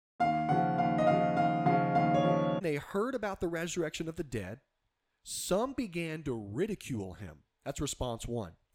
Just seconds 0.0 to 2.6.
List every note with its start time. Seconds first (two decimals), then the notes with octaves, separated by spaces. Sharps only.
0.20 D#2 F5
0.49 C#3 F3 F#5
0.78 D#2 F5
0.98 D#5
1.07 C#3 F5
1.11 F3
1.36 D#2 F5
1.66 C#3 F3 F5
1.95 D#2 F5
2.14 C#5
2.24 C#3 F3